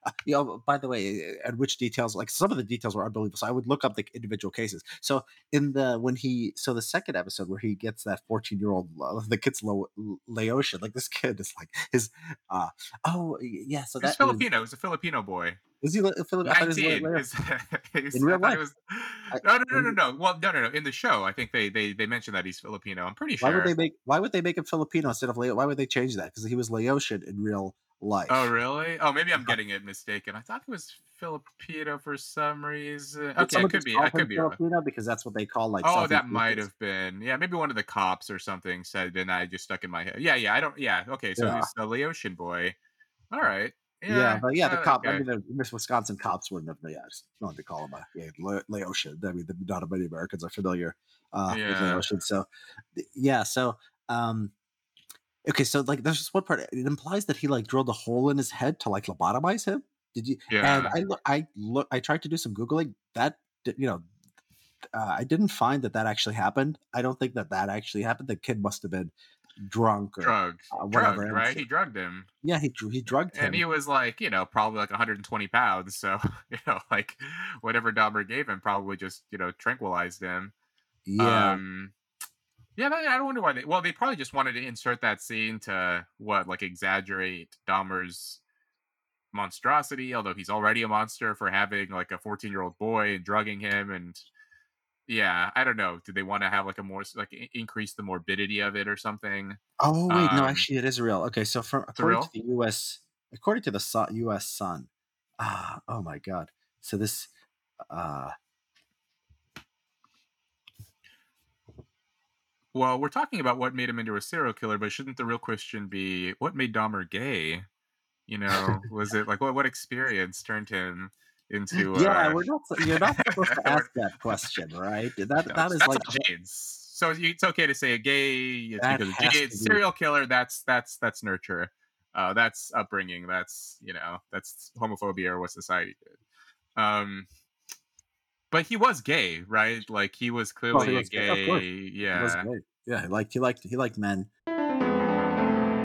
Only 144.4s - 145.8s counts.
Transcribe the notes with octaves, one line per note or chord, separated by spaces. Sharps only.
E4
D4
C4
F2 G#3 B3
F2
B3 D4
F2
B3
C2 A3 C4
B2